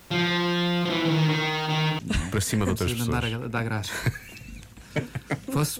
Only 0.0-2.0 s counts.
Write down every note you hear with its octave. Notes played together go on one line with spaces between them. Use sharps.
F3
F3
E3
E3
D#3
D#3
D#3